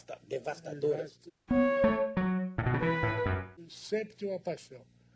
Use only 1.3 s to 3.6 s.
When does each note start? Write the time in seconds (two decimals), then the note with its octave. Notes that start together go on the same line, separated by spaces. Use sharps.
1.51 B3 C#5
1.84 A3
2.17 F#3
2.58 A2
2.66 B2
2.74 C#3
2.82 E3 B4
3.03 A2
3.26 F#2